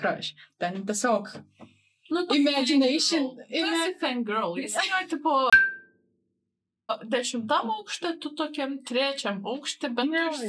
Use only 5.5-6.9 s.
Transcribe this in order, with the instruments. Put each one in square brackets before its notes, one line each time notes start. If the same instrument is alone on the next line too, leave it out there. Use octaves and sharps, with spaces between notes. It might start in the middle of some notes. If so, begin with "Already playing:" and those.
[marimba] G6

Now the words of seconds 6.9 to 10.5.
dešimtam aukšte, tu tokiam trečiam aukšte, bet Jo, tu jo.